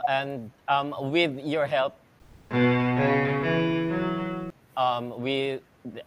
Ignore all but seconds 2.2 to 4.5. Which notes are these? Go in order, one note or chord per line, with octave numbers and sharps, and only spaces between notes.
B2
C#3
E3
F#3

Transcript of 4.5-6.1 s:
um, with